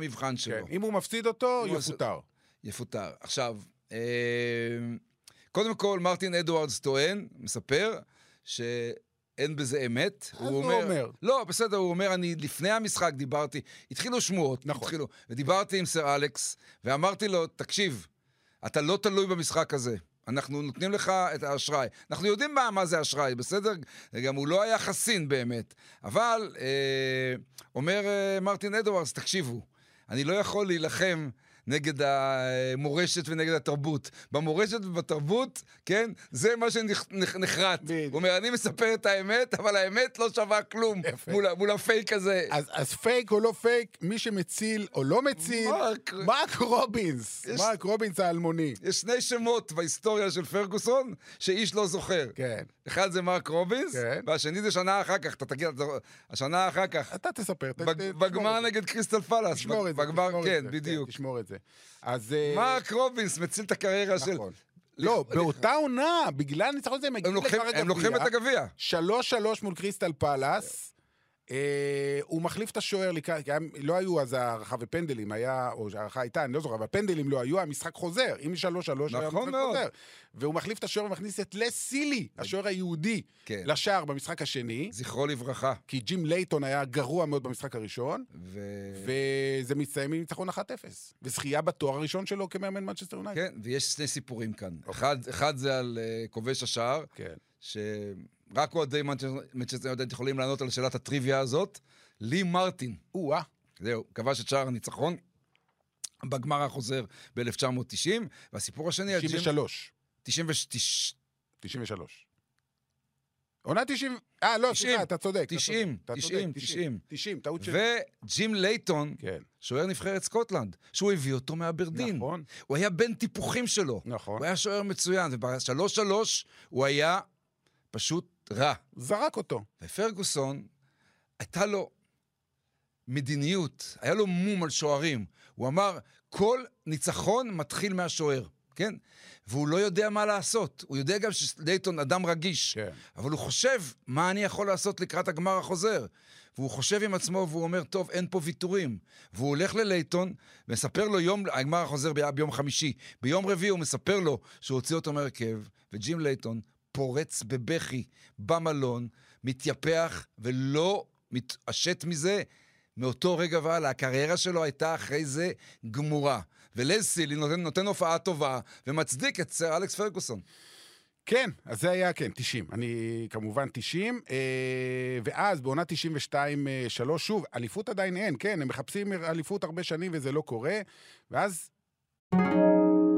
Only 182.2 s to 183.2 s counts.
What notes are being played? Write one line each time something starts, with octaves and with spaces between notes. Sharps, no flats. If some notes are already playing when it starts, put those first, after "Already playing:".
F#3
G#4
C#4
D#4